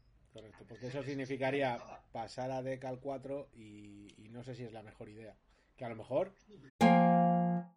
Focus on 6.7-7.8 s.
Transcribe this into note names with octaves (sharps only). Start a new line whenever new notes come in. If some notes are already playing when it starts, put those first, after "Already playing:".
F3 A#3 G5 G#5